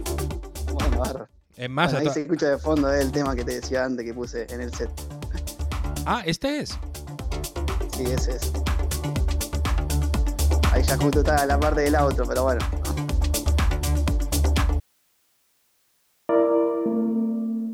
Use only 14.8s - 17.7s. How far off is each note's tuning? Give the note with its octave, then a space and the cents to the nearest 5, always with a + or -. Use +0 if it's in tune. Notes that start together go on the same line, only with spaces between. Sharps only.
E4 +25 A#4 +0 D5 +0
A3 +40 C4 +0